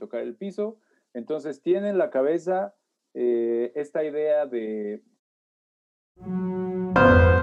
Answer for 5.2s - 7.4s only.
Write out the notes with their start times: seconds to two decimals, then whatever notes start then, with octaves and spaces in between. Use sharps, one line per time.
6.22 F#3
6.96 G#1 F2 B3 C5 F6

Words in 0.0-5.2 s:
tocar el piso. Entonces tiene en la cabeza eh, esta idea de,